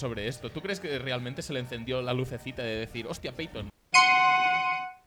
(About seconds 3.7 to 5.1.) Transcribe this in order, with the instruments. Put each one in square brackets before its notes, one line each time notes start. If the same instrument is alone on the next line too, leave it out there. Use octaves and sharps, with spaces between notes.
[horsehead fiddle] F#5 [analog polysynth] C6 C#7 D#7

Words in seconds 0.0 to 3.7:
sobre esto? ¿Tú crees que realmente se le encendió la lucecita de decir, hostia, Peyton,